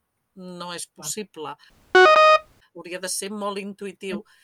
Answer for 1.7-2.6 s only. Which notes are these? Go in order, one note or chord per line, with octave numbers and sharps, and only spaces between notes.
F#4
D#5
D#5